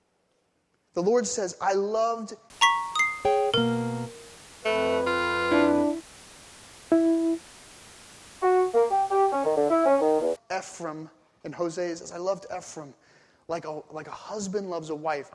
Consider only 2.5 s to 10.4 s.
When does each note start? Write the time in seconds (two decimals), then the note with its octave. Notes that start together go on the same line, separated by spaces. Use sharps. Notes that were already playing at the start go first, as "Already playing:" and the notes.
2.61 A#5 C#6 B6
2.96 D#6 C7
3.25 G#4 C#5 G5
3.54 B2 A#3 A#4
4.65 F2 A3 B4
5.07 F4
5.52 D4 E4
6.92 E4
8.42 F#4
8.75 A#3
8.91 G4
9.11 G4
9.32 C#4
9.44 D#3
9.57 D3
9.70 E4
9.86 C#4
10.01 D#3
10.21 E2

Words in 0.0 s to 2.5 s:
The Lord says, I loved